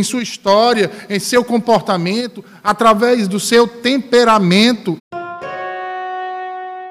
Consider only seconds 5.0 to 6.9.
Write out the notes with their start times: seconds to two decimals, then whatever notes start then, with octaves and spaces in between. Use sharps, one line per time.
5.12 F4
5.42 F#4 C#5 D#5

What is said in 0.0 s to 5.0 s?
sua história, em seu comportamento, através do seu temperamento,